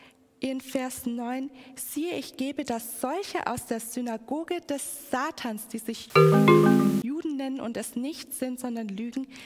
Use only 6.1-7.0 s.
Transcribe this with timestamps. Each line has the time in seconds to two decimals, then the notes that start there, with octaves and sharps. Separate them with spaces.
6.16 D#3 G4 A#4
6.32 G#3 C4
6.48 D#3 F4 G#4
6.64 G#3 C4
6.79 G3